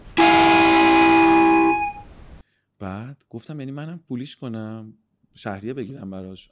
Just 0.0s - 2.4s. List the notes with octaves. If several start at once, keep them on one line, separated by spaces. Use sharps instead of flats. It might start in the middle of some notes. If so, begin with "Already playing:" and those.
E4 G4 F5 G#5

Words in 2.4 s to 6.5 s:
بعد گفتم یعنی منم پولیش کنم شهریه بگیرم براش.